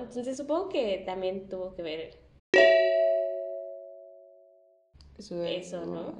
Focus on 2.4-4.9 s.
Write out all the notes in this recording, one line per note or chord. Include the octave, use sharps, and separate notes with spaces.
F#4 C#5 E5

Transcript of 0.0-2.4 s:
Entonces supongo que también tuvo que ver